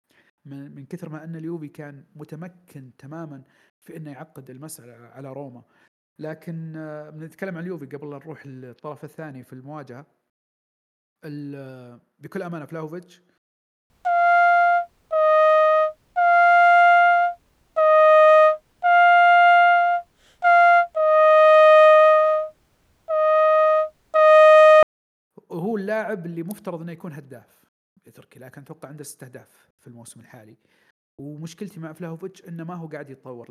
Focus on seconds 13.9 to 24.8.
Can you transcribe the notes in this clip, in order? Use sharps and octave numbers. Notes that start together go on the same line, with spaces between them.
F5
D#5
F5
D#5
F5
F5
D#5
D#5
D#5